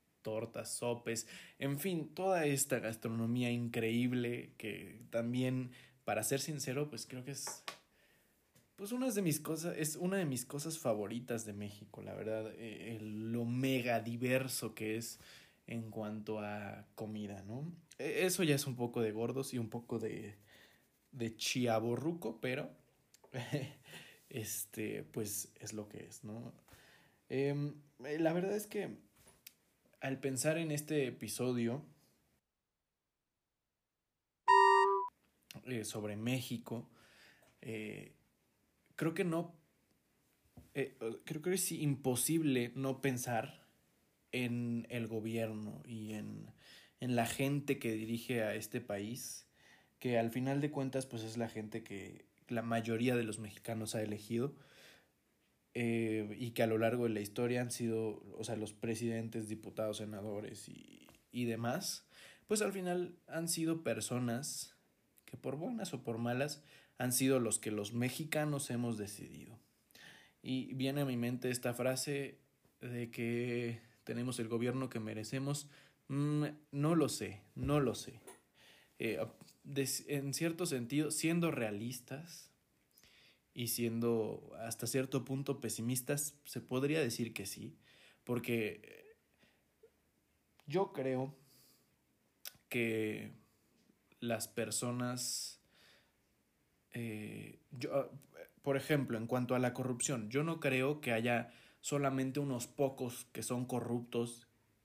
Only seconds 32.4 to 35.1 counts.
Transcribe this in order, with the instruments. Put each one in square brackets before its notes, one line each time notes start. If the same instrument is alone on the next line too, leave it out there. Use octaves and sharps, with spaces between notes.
[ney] G4 [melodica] A#5 [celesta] B5